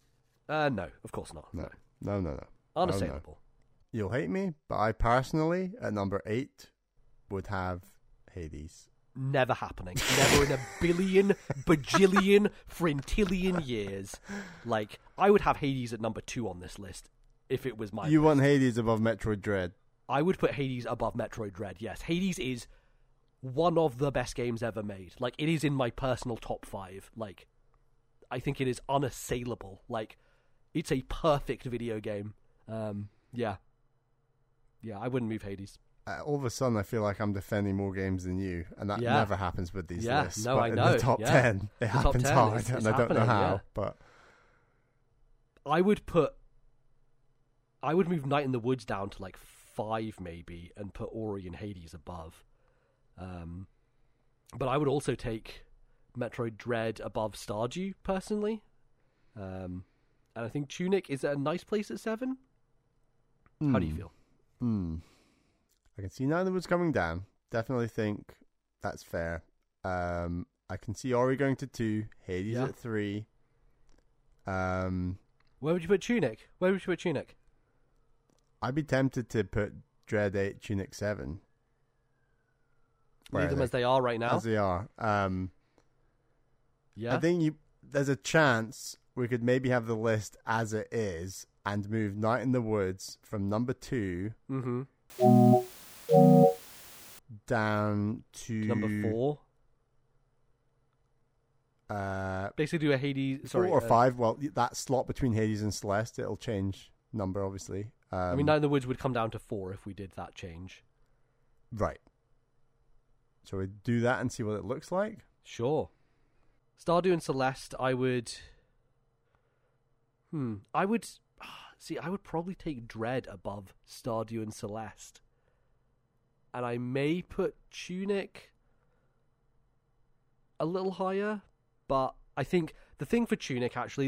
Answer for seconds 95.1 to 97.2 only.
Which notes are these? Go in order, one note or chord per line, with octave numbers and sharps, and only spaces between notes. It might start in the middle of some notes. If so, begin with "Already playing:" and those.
B2 G#3 B3
D#3 F#3 B3